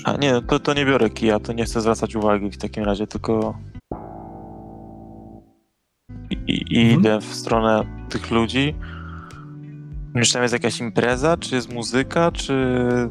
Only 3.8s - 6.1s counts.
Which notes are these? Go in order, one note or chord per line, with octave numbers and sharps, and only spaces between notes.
A1 G2 B2